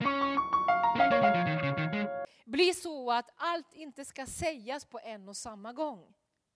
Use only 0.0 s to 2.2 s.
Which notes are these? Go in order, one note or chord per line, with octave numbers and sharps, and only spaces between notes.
A#3
C#4 C#6
C#6
C#6
C#6
F5
A#5
A#3
C#4 F5
A#3 C#5
G#3 F5
F3
D#3
C#3
D#3
G#3